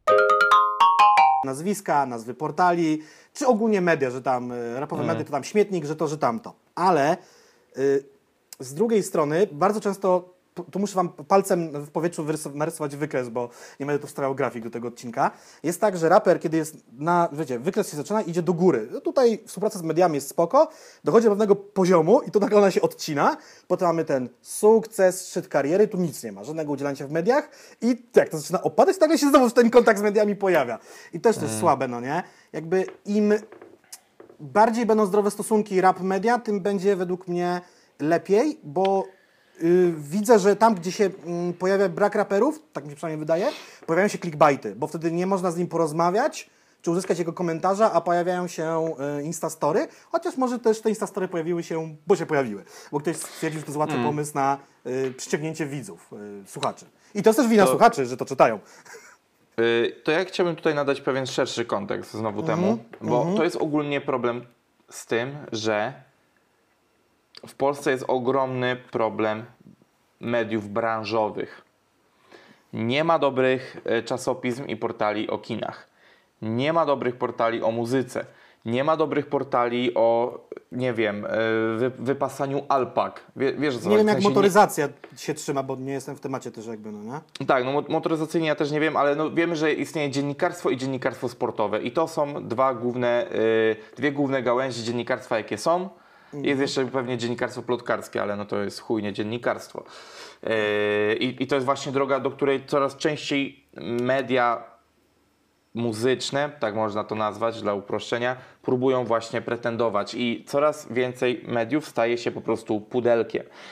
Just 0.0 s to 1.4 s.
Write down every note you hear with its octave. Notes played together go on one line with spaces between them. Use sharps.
G#4 C5 D#5 D#6
F6
D#6
F6
C6 D#6
A#5 C#6
G#5 C6
G5 A#5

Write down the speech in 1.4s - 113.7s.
nazwiska, nazwy portali, czy ogólnie media, że tam y, rapowe media to tam śmietnik, że to, że tamto. Ale y, z drugiej strony bardzo często tu, tu muszę wam palcem w powietrzu narysować wykres, bo nie będę tu wstawiał grafik do tego odcinka. Jest tak, że raper, kiedy jest na, wiecie, wykres się zaczyna, idzie do góry. No tutaj współpraca z mediami jest spoko, dochodzi do pewnego poziomu i to nagle ona się odcina. Potem mamy ten sukces, szczyt kariery, tu nic nie ma, żadnego udzielania się w mediach i jak to zaczyna opadać, nagle się znowu ten kontakt z mediami pojawia. I też to jest słabe, no nie? Jakby im bardziej będą zdrowe stosunki rap media, tym będzie według mnie lepiej, bo widzę, że tam, gdzie się mm, pojawia brak raperów, tak mi się przynajmniej wydaje, pojawiają się clickbaity, bo wtedy nie można z nim porozmawiać, czy uzyskać jego komentarza, a pojawiają się y, instastory, chociaż może też te instastory pojawiły się, bo się pojawiły, bo ktoś stwierdził, że to jest łatwy pomysł na y, przyciągnięcie widzów, y, słuchaczy. I to jest też wina To- słuchaczy, że to czytają. Y, To ja chciałbym tutaj nadać pewien szerszy kontekst znowu temu, bo to jest ogólnie problem z tym, że w Polsce jest ogromny problem mediów branżowych. Nie ma dobrych e, czasopism i portali o kinach. Nie ma dobrych portali o muzyce. Nie ma dobrych portali o, nie wiem, e, wy, wypasaniu alpak. Wie, wiesz co Nie wiem, jak sensie nie- motoryzacja się trzyma, bo nie jestem w temacie też jakby, no nie? tak, no mo- motoryzacyjnie ja też nie wiem, ale no wiemy, że istnieje dziennikarstwo i dziennikarstwo sportowe i to są dwa główne, y, dwie główne gałęzie dziennikarstwa, jakie są. Jest jeszcze pewnie dziennikarstwo plotkarskie, ale no to jest chujnie dziennikarstwo. Y, I, I to jest właśnie droga, do której coraz częściej media muzyczne, tak można to nazwać dla uproszczenia, próbują właśnie pretendować i coraz więcej mediów staje się po prostu pudelkiem.